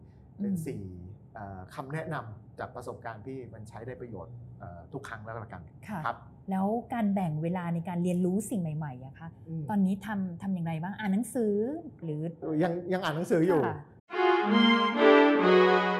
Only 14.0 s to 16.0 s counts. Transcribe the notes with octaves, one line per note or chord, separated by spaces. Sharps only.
F4 F#4 G#4
G#3 A#3 C6
D4 E4 G4 A4
F#3 F#4 G#4 B4 D#5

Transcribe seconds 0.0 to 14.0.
เป็นสี่เอ่อคำแนะนำจากประสบการณ์พี่มันใช้ได้ประโยชน์เอ่อทุกครั้งแล้วละกันค่ะครับแล้วการแบ่งเวลาในการเรียนรู้สิ่งใหม่ๆอะคะอืมตอนนี้ทำทำอย่างไรบ้างอ่านหนังสือหรือยังยังอ่านหนังสืออยู่ค่ะ